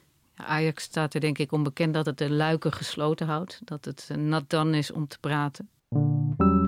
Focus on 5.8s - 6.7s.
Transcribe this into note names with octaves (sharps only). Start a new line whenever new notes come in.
A#2 D3
E2 F#3 G3 C#4 E6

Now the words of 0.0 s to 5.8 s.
Ajax staat er denk ik onbekend dat het de luiken gesloten houdt. Dat het nat dan is om te praten